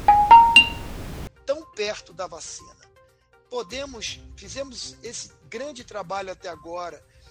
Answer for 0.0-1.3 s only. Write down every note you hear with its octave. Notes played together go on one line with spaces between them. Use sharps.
G#5
A#5
F7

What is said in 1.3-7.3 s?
tão perto da vacina. Podemos, fizemos esse grande trabalho até agora,